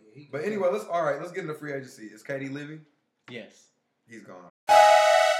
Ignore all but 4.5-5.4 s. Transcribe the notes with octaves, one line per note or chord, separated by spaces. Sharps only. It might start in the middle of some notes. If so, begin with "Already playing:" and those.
D#5 E5 F#5 G#5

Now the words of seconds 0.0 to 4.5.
Yeah, but anyway, let's all right. Let's get into free agency. Is KD leaving? Yes. He's gone.